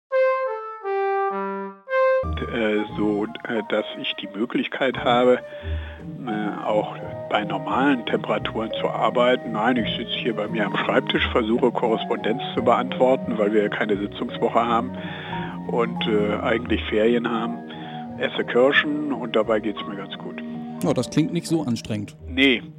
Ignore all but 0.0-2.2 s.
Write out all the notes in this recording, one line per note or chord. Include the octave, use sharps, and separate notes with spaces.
C5
A4
G4
G3
C5